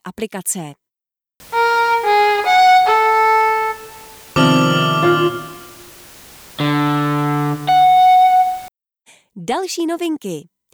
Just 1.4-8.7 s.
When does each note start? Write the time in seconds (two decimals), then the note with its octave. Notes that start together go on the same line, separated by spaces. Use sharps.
1.54 A#4
2.04 G#4
2.46 F#5
2.87 A4
4.36 C3 D#3 F3 B3 D5 D6 F6 F#7
5.02 A#2 C#4 F4
6.60 D3
7.69 F#5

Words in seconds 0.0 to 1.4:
aplikace.